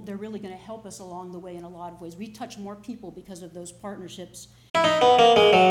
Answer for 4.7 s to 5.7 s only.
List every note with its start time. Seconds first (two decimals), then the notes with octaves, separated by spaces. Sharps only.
4.75 E4
4.84 D#4
5.02 B3
5.19 A#3
5.36 G#3
5.53 F#3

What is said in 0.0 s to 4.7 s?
They're really going to help us along the way in a lot of ways. We touch more people because of those partnerships.